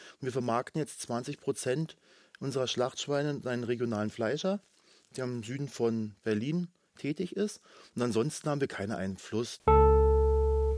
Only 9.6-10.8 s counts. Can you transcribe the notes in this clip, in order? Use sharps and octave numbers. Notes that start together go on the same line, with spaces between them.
C#2 A4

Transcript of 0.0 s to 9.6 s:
Wir vermarkten jetzt 20 Prozent unserer Schlachtschweine in einen regionalen Fleischer, der im Süden von Berlin tätig ist. Und ansonsten haben wir keinen Einfluss.